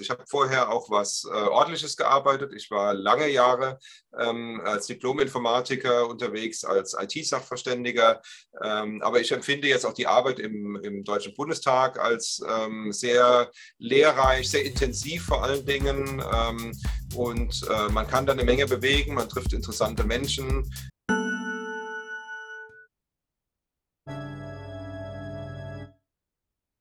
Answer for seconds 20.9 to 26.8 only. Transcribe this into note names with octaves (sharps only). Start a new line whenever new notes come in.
G3 A#3 B3 A4 F#6
A1 G2 C#3 D4 E5 G#6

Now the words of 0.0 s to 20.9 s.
Ich habe vorher auch was äh, Ordentliches gearbeitet. Ich war lange Jahre ähm, als Diplom-Informatiker unterwegs, als IT-Sachverständiger. Aber ich empfinde jetzt auch die Arbeit im, im Deutschen Bundestag als ähm, sehr lehrreich, sehr intensiv vor allen Dingen. Ähm, und äh, man kann da eine Menge bewegen, man trifft interessante Menschen.